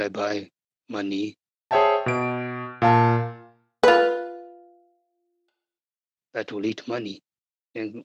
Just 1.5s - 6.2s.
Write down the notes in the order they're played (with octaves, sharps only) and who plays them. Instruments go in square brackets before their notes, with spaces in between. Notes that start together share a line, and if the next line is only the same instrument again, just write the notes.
[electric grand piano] G#4 C5 C#5 E5 G5 A5
B2 D7
A#2 F5 A5
[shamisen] F4 B4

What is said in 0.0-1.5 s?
I buy money